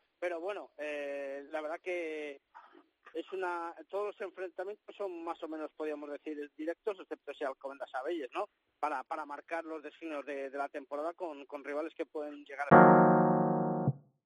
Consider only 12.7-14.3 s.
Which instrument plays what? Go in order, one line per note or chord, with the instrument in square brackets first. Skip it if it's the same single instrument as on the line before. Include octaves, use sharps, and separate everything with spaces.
[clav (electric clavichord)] D#3 F3 F#3 A#3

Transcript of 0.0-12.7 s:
pero bueno, eh, la verdad que es una todos los enfrentamientos son más o menos podríamos decir directos excepto si Alcobendas Abelles no para para marcar los destinos de, la temporada con, con, rivales que pueden llegar a